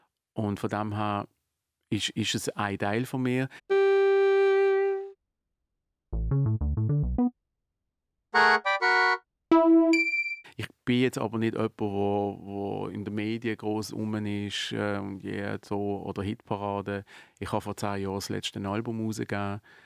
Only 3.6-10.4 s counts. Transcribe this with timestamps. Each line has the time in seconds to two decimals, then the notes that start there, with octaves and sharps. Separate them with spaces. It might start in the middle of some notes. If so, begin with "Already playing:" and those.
3.71 G4
6.13 A1
6.31 C#3
6.46 A2
6.61 D2
6.77 A2
6.89 D3
7.03 B1
7.18 B3
8.34 A3 G#4 A#4 F#5 A#5 C#6
8.65 D5 G5 B5 D6
8.81 F#4 A#4 B5 C#6
9.51 E4
9.93 D7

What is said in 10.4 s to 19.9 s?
Ich bin jetzt aber nicht jemand, der wo, wo in den Medien groß rum ist äh, und yeah, so, oder Hitparade. Ich habe vor zehn Jahren das letzte Album rausgegeben.